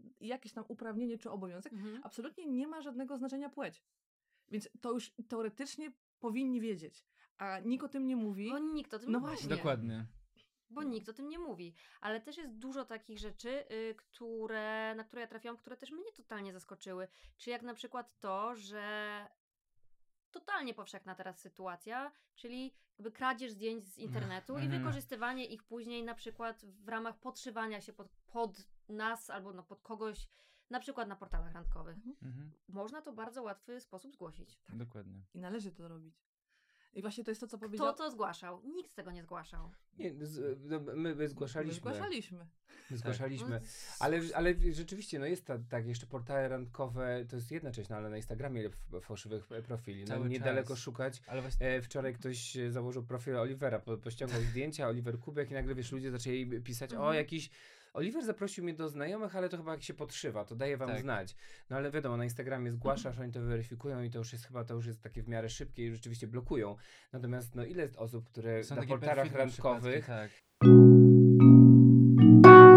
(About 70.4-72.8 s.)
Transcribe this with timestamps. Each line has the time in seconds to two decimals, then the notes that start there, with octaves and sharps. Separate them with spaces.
70.61 B2 G#3 C#4 F#4
71.40 B2 A#3 C#4
72.18 A#2 F#3 A#3 D#4
72.44 F#4